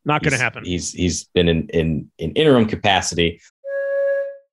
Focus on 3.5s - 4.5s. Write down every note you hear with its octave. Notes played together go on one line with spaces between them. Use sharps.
C#5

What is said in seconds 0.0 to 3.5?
Not going to happen. He's he's been in, in in interim capacity.